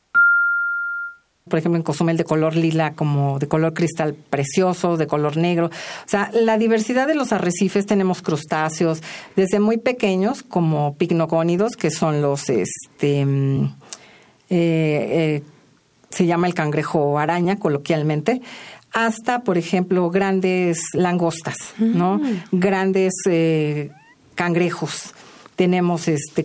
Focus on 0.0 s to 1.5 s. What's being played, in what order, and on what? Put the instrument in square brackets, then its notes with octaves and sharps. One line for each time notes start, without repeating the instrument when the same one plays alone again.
[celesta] F6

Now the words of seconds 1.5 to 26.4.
por ejemplo, en Cozumel de color lila, como de color cristal precioso, de color negro. O sea, la diversidad de los arrecifes tenemos crustáceos, desde muy pequeños, como picnocónidos, que son los, este, mm, eh, eh, se llama el cangrejo araña coloquialmente, hasta, por ejemplo, grandes langostas, ¿no? Mm. Grandes eh, cangrejos. Tenemos este